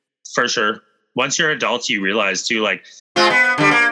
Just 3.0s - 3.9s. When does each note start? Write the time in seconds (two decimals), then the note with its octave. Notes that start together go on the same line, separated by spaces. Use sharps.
3.16 G#3 C4 F4
3.30 B3
3.58 D3 G3
3.71 A#3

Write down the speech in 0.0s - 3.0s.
For sure. Once you're adults, you realize too, like